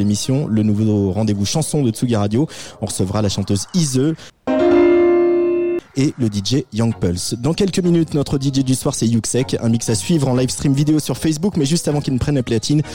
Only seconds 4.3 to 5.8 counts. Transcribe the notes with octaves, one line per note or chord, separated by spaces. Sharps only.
C4 D#4
D4 F4
D4 F4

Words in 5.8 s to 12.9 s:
et le DJ Young Pulse. Dans quelques minutes, notre DJ du soir c'est Yuxek, un mix à suivre en live stream vidéo sur Facebook, mais juste avant qu'il ne prenne la platine,